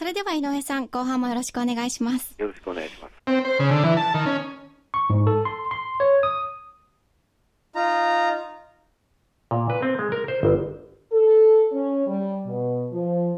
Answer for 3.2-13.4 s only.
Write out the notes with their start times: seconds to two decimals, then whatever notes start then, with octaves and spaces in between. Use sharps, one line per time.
3.27 C4
3.45 C5
3.59 C#3
3.71 D3
3.84 E3
3.97 A5
4.14 D#3
4.26 C#4
4.94 C#6
5.10 G#2
5.27 A4
5.45 C6
5.71 C6
6.00 C#5
6.23 D#6
7.75 D#4 F4 A#5
9.51 A#2
9.70 B4
9.82 C4
9.99 G#3
10.12 A#4
10.28 C5
10.43 G1
11.12 A4
11.72 C#4
12.07 G3
12.46 B2
12.92 F3